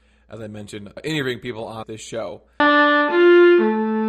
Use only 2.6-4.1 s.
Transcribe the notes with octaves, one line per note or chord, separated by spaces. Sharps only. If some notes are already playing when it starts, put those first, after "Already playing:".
Already playing: D4
F4
A3